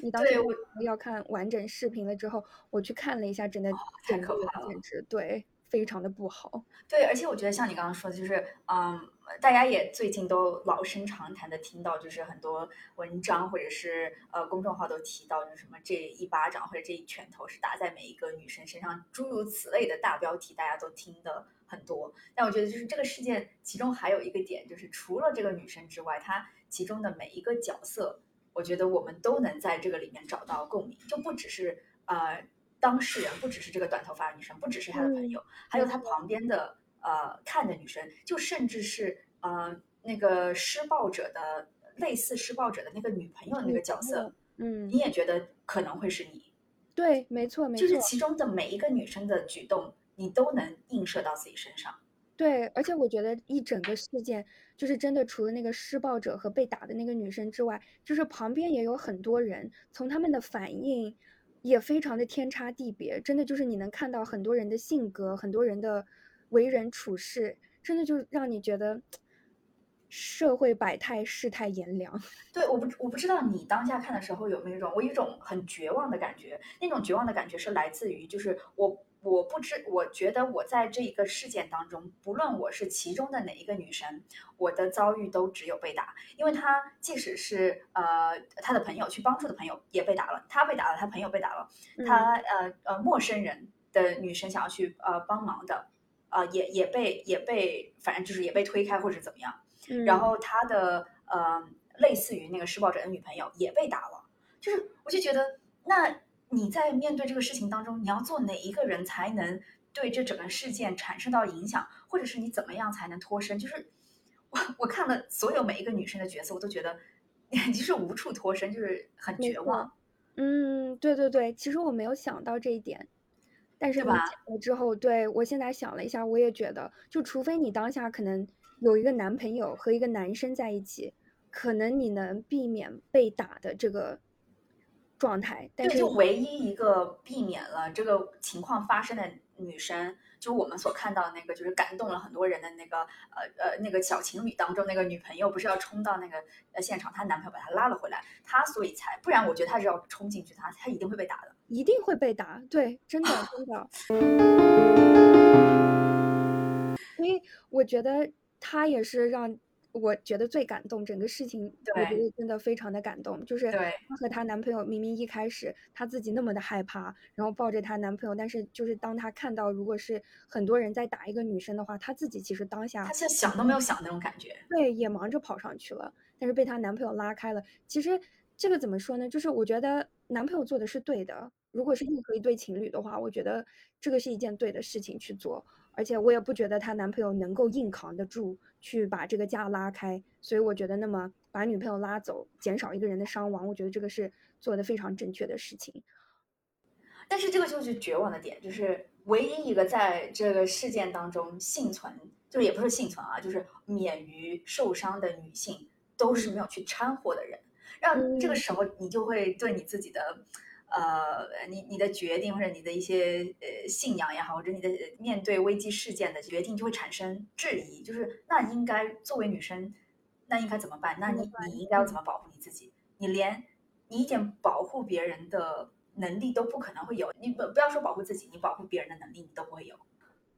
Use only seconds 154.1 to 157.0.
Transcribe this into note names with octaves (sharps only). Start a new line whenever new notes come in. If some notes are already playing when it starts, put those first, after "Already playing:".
Already playing: A3
D4
G#4
F4
A3
D4
G#4
F4
C3